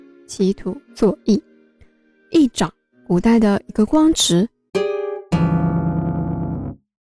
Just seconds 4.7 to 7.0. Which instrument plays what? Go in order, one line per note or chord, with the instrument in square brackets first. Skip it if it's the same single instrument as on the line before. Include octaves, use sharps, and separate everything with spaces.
[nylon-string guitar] G4 G#4 D5
[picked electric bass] G1 C#2 [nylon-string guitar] E3 F3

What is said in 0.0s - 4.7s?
其土作邑。一掌，古代的一个官职，